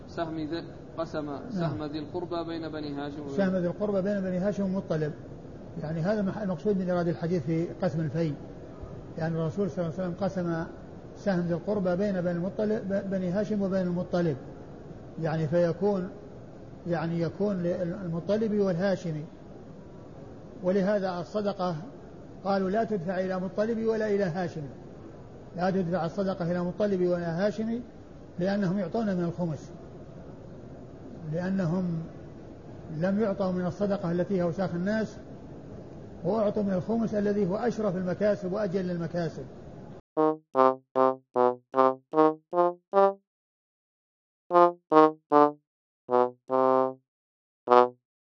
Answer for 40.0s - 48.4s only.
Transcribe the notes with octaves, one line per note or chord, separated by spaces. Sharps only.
D#3
C3
C3
B2
C3
D#3
F3
G3
F3
D#3
D3
B2
C3
B2